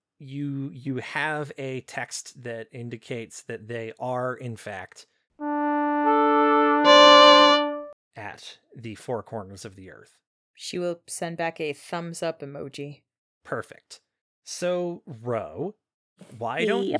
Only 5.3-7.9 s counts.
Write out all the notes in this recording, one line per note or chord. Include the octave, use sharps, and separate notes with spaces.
D4
A4
C5 D5